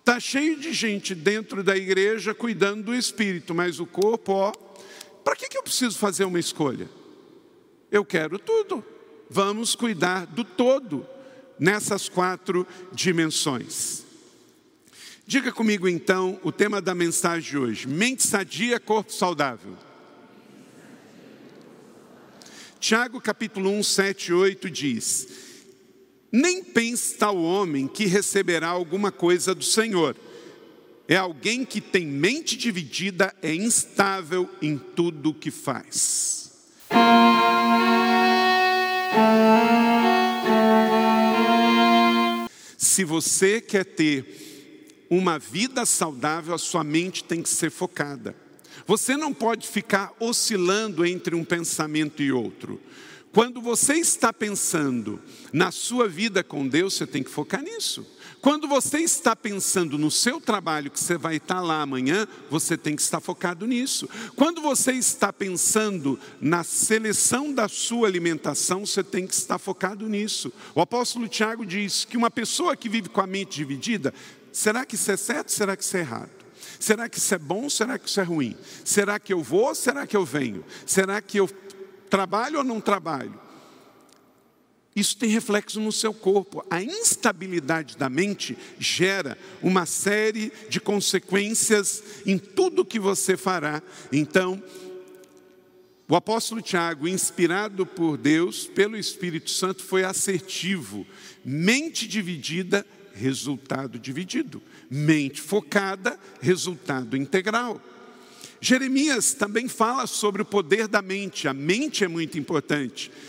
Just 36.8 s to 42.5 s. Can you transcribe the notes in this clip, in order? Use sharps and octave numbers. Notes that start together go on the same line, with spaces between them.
A#3 F4
A#3
F#4
A3 A4
A#3
F#4
A3 F#4
A3
A#3 F4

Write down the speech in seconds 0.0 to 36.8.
Está cheio de gente dentro da igreja cuidando do espírito, mas o corpo, ó. Para que, que eu preciso fazer uma escolha? Eu quero tudo. Vamos cuidar do todo nessas quatro dimensões. Diga comigo então o tema da mensagem de hoje: mente sadia, corpo saudável. Tiago capítulo 1, 7 e 8 diz: Nem pense tal homem que receberá alguma coisa do Senhor. É alguém que tem mente dividida, é instável em tudo o que faz.